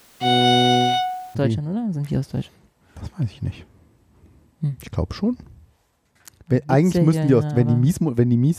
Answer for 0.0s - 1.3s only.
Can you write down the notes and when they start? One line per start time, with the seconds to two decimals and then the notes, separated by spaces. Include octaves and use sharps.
0.22 B2 F#5